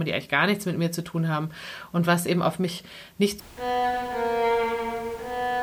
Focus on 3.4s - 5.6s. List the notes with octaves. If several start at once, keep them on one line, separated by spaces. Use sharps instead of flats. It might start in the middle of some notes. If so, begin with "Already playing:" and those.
B3
A#3
B3